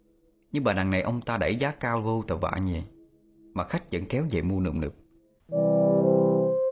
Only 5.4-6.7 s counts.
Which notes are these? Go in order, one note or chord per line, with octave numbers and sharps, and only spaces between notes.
C3 E3 G3 D5
C5